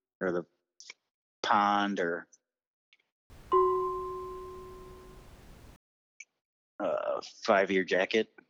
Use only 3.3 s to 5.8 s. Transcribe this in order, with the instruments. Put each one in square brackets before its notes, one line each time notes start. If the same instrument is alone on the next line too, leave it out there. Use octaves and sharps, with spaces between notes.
[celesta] F#4 C6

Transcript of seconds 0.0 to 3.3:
or the pond or